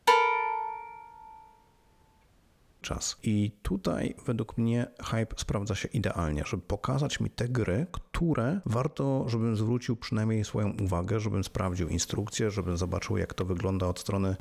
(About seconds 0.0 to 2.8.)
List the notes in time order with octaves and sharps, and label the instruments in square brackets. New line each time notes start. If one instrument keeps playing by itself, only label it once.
[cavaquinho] A4 A#4 A5 B5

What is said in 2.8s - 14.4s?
czas. I tutaj według mnie hype sprawdza się idealnie, żeby pokazać mi te gry, które warto, żebym zwrócił przynajmniej swoją uwagę, żebym sprawdził instrukcję, żebym zobaczył, jak to wygląda od strony